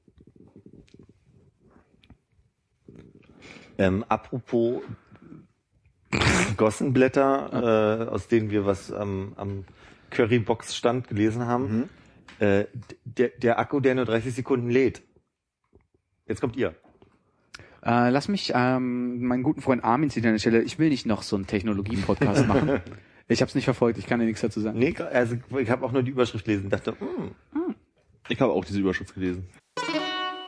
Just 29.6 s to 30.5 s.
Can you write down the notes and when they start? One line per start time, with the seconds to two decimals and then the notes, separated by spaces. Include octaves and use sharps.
29.77 B4
29.82 A#4
29.88 E4
29.93 D#4
29.99 F#4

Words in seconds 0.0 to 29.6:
Ähm, apropos Gossenblätter, äh, aus denen wir was am, am Currybox-Stand gelesen haben. Äh, der, der Akku, der nur 30 Sekunden lädt. Jetzt kommt ihr. Äh, lass mich ähm, meinen guten Freund Armin zitieren an der Stelle. Ich will nicht noch so einen Technologie-Podcast machen. Ich habe es nicht verfolgt, ich kann dir nichts dazu sagen. Nee, also ich habe auch nur die Überschrift gelesen und dachte, hm, Ich habe auch diese Überschrift gelesen.